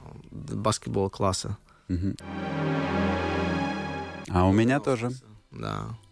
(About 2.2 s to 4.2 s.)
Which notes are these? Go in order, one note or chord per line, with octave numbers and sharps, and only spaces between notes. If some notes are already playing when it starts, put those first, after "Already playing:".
Already playing: F2 D#3 G3 C#4 G5
G#5
G#5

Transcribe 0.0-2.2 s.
Да, баскетбол класса. Мгм.